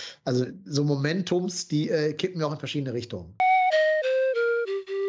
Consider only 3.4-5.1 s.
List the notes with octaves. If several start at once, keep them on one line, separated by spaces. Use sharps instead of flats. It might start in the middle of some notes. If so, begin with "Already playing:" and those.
Already playing: F#5
D#5
C5
A#4
G4
G4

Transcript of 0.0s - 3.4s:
Also so Momentums, die äh, kippen ja auch in verschiedene Richtungen.